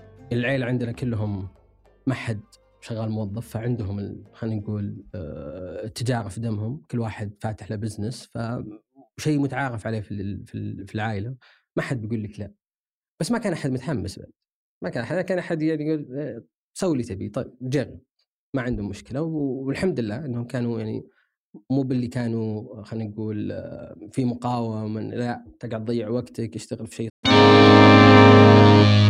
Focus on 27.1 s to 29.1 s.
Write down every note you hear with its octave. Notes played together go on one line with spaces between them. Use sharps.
G#2 C#3 A#3 C4 D#4 D5 F#5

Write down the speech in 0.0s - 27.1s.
العيلة عندنا كلهم ما حد شغال موظف فعندهم خلينا نقول آه، التجاره في دمهم. كل واحد فاتح له بزنس فشيء متعارف عليه في في ال- في العائلة. ما حد بيقول لك لا. بس ما كان أحد متحمس بعد. ما كان احد كان أحد يعني يقول آه، سوي اللي تبي. طيب جرب. ما عندهم مشكلة والحمد لله إنهم كانوا يعني مو باللي كانوا خلينا نقول آه، في مقاومة لا تقعد تضيع وقتك اشتغل في شيء